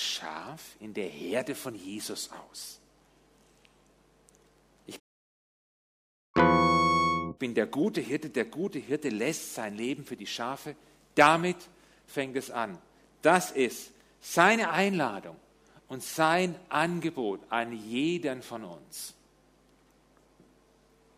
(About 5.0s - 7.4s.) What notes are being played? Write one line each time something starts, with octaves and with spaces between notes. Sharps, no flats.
E2 F3 B4 C#6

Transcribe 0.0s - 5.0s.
Schaf in der Herde von Jesus aus. Ich